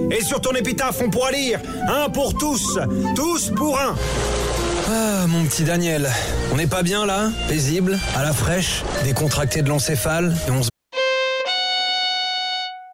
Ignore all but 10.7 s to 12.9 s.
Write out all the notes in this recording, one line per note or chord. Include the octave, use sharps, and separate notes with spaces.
C5
F#5